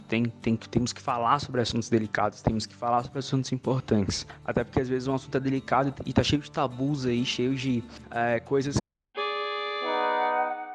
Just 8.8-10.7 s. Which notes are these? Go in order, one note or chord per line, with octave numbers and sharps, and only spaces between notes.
G#4 D5
B3 D#4 B4 F#5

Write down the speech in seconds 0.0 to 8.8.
tem, tem, temos que falar sobre assuntos delicados, temos que falar sobre assuntos importantes. Até porque às vezes um assunto é delicado e tá cheio de tabus aí, cheio de é, coisas